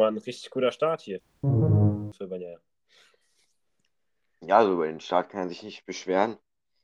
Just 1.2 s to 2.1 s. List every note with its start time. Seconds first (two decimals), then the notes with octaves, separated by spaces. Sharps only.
1.43 C#3
1.49 A#2
1.55 A2
1.61 D#3
1.67 G#2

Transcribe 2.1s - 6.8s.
für Banyaya. Ja, also über den Start kann er sich nicht beschweren.